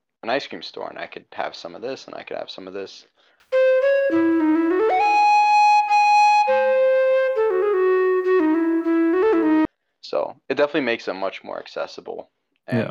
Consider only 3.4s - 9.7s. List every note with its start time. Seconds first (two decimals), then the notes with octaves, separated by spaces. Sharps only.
3.52 C5
3.82 C#5
4.11 E4
4.40 D#4
4.55 E4
4.71 F#4
4.80 A4
4.90 F#5
5.00 G#5
5.88 G#5
6.47 C5
7.36 A4
7.50 F#4
7.62 G#4
7.74 F#4
8.24 F#4
8.40 D#4
8.54 E4
8.84 E4
9.13 F#4
9.23 A4
9.33 E4
9.43 D#4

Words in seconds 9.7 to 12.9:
So it definitely makes it much more accessible. And yeah.